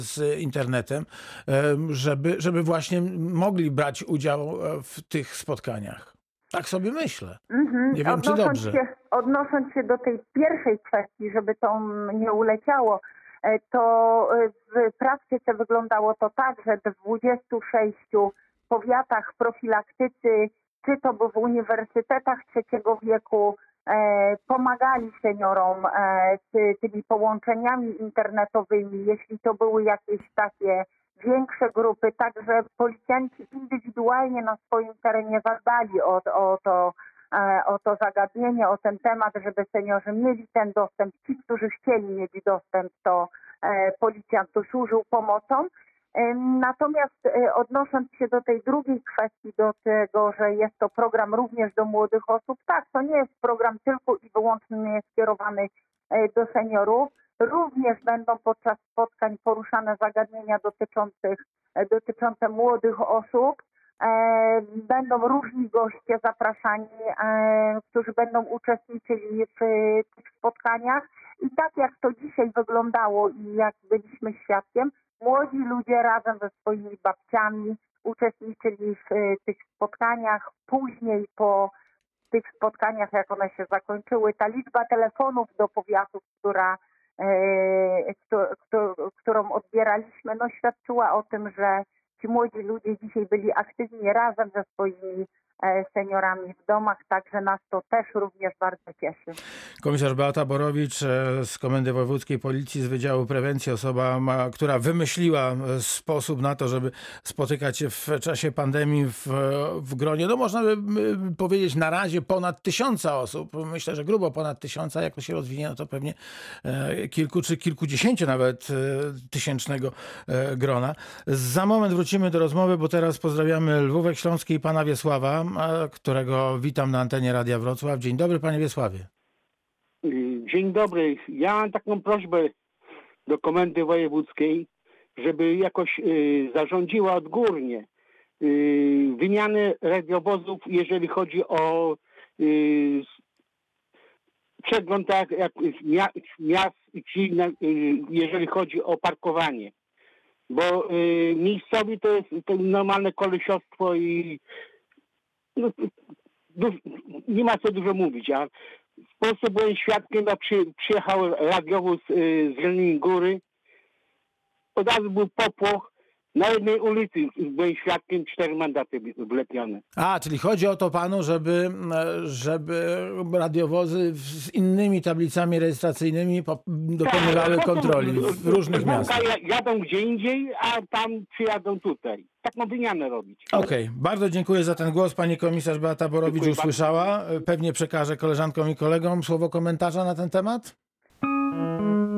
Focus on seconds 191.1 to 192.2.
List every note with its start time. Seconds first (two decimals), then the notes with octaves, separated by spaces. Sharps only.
191.23 C#4 D#6
191.52 E3
191.79 G#3